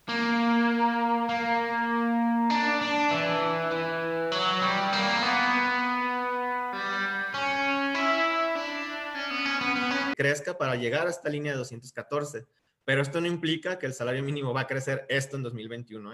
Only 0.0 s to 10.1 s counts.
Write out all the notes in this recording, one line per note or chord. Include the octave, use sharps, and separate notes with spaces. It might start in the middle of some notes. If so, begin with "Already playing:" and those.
A#3
A#3
D4
D4
E3
E3
F#3
G3
A#3
B3
G3
C#4
E4
D4
C#4
B3
C#4
B3
B3
C#4